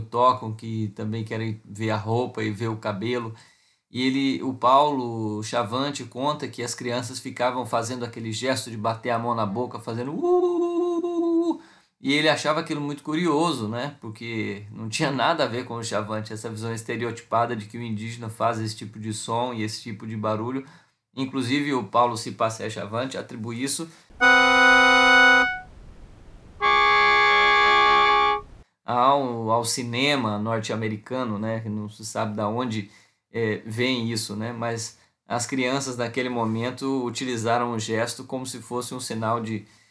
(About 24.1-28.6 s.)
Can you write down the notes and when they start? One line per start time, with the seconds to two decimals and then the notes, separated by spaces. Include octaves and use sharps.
24.22 C4 B4 F#5 D#6
26.63 G#4 C#6 D6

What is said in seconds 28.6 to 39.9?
ao, ao cinema norte-americano, né? Não se sabe de onde é, vem isso, né? Mas as crianças naquele momento utilizaram o gesto como se fosse um sinal de,